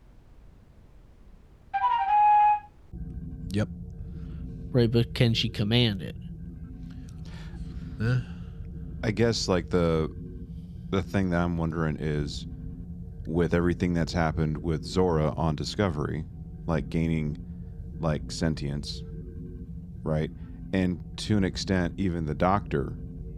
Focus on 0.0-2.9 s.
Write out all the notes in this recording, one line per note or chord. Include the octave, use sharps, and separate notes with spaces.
G5
B5
A#5
G5
G#5